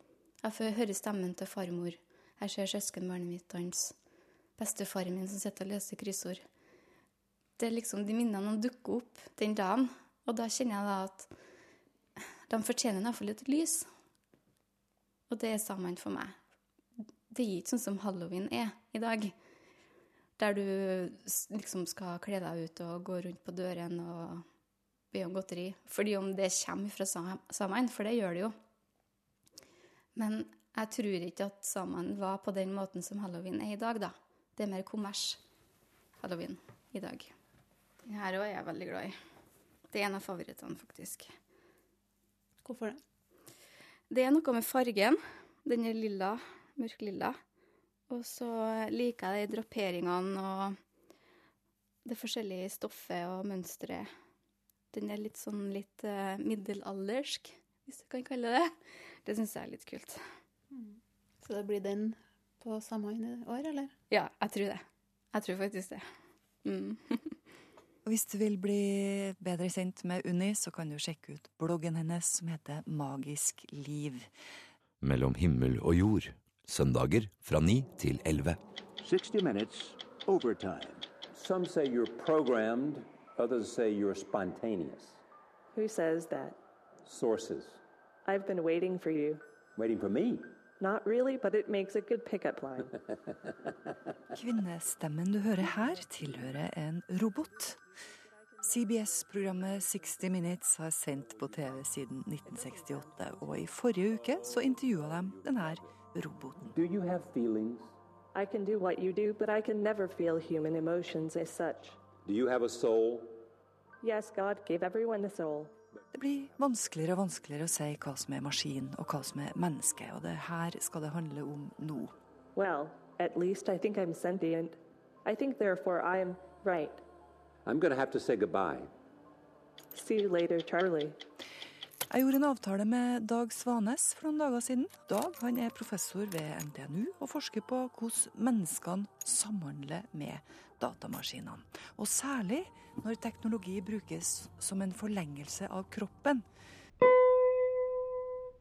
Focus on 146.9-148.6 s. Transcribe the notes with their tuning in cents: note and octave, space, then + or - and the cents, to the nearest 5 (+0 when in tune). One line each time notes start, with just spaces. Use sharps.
B4 +40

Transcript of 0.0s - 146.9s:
Jeg får høre stemmen til farmor. Jeg ser søskenbarnet mitt danse. Bestefaren min som sitter og løser kryssord. Det er liksom de minnene som dukker opp den dagen. Og da kjenner jeg da at de fortjener iallfall et lys. Og det er sammen for meg. Det er ikke sånn som halloween er i dag. Der du liksom skal kle deg ut og gå rundt på døren og be om godteri. Fordi om det kommer fra samene, for det gjør det jo. Men jeg tror ikke at samene var på den måten som halloween er i dag, da. Det er mer kommers halloween i dag. Den her òg er jeg veldig glad i. Det er en av favorittene, faktisk. Hvorfor det? Det er noe med fargen. Den er lilla, mørk lilla. Og så liker jeg de draperingene og det forskjellige stoffet og mønsteret. Den er litt sånn litt uh, middelaldersk, hvis du kan kalle det. Det syns jeg er litt kult. Så det blir den på samme år, eller? Ja, jeg tror det. Jeg tror faktisk det. Mm. Og Hvis du vil bli bedre kjent med Unni, så kan du sjekke ut bloggen hennes som heter Magisk liv. Mellom himmel og jord. Søndager fra 9 til 11. 60 minutes overtime. Some say you're programmed, others say you're spontaneous. Who says that? Sources. I've been waiting for you. Waiting for me? Not really, but it makes a good pickup line. Kvinnestemmen du hører her, tilhører en robot. CBS-programmet 60 Minutes har sendt på TV siden 1968, og i forrige uke så intervjua de denne roboten. Do you have feelings? I can do what you do, but I can never feel human emotions as such. Do you have a soul? Yes, God gave everyone a soul. Det blir vanskeligere og vanskeligere å si hva som er maskin og hva som er menneske, og det her skal det handle om nå. Well, at least I think I'm sentient. I think therefore I'm right. I'm going to have to say goodbye. See you later, Charlie. Jeg gjorde en avtale med Dag Svanes for noen dager siden. Dag han er professor ved NTNU og forsker på hvordan menneskene samhandler med datamaskinene. Og særlig når teknologi brukes som en forlengelse av kroppen.